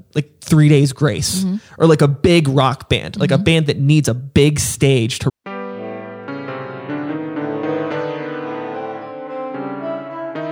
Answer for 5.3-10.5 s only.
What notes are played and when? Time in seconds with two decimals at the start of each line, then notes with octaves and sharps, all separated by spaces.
5.46 G3 B3 G4
5.74 A2
6.01 B3
6.28 A2 C#3 C#4
6.48 C3 C4
6.56 F#3
6.82 A2
6.89 D3 D4
7.09 D#3 B3 D#4
7.36 A2 D3 D4
7.63 D#3 B3 D#4
7.90 D3 B3 D4
8.17 B3
8.45 A2
8.72 C4
9.00 C4
9.27 C4
9.54 C#3 G3 C#4
9.81 E4
10.08 E4
10.35 D#3 D#4 E4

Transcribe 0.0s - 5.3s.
like three days grace or like a big rock band like a band that needs a big stage to